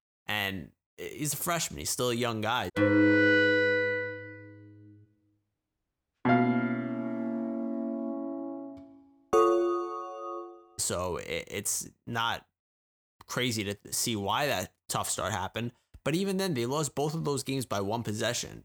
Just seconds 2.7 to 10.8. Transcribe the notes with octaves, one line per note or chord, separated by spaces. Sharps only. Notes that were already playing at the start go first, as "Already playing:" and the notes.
G#2 B4
B2 A#3 C#4 E4 F5
F4 A4 C#5 F#5 C#6 D#6